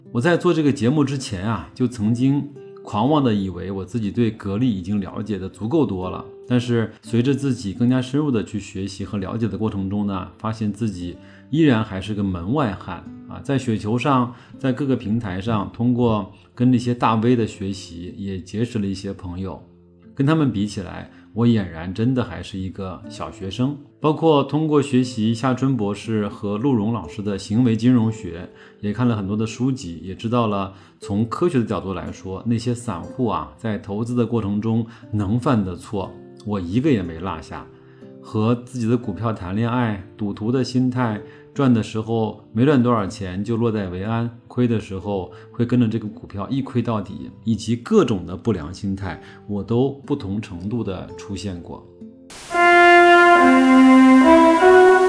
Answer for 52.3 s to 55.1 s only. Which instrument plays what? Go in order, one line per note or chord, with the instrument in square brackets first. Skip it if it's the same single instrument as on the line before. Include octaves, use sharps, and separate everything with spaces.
[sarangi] F4
C4
E4
F#4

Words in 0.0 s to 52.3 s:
我在做这个节目之前啊，就曾经狂妄的以为我自己对格力已经了解的足够多了。但是随着自己更加深入的去学习和了解的过程中呢，发现自己依然还是个门外汉啊。在雪球上，在各个平台上，通过跟那些大 V 的学习，也结识了一些朋友。跟他们比起来，我俨然真的还是一个小学生。包括通过学习夏春博士和陆荣老师的行为金融学，也看了很多的书籍，也知道了从科学的角度来说，那些散户啊在投资的过程中能犯的错，我一个也没落下。和自己的股票谈恋爱，赌徒的心态。赚的时候没赚多少钱就落袋为安，亏的时候会跟着这个股票一亏到底，以及各种的不良心态，我都不同程度的出现过。